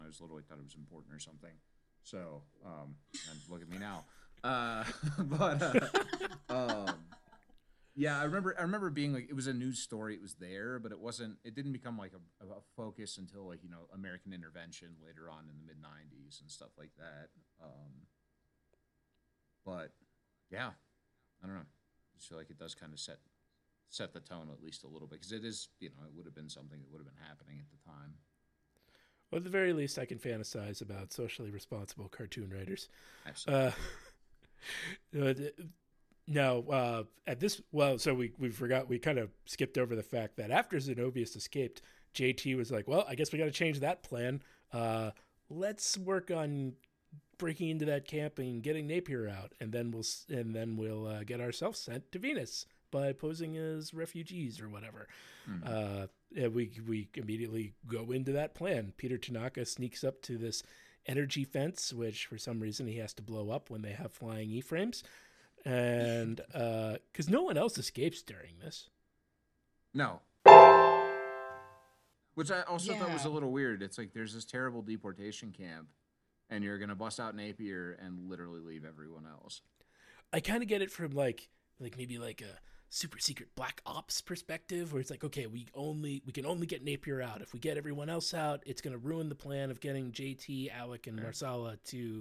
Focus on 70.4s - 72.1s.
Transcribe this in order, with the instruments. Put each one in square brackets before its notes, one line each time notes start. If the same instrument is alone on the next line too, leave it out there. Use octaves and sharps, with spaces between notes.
[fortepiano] G4 C5 E5 F5 A5 C6